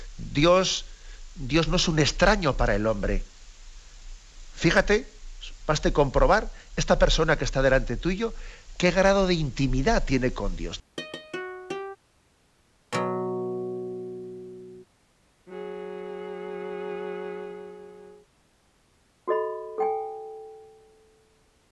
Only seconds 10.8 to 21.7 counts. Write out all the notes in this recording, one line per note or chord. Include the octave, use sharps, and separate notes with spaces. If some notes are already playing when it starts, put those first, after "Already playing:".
D#5
D#5
F#4
G4
B2 F#3
F#3 G#4
F#4 A4 D#5 B5
A4 G5 G#5